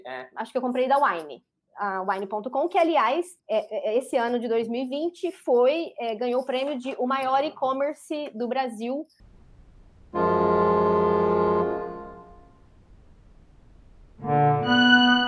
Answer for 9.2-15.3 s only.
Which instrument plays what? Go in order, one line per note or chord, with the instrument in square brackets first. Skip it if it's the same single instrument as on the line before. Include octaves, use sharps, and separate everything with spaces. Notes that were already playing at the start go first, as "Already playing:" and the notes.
[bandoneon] F#2 F3 G#3 F4
[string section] A#2 [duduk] D3
[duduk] B3 [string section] F#6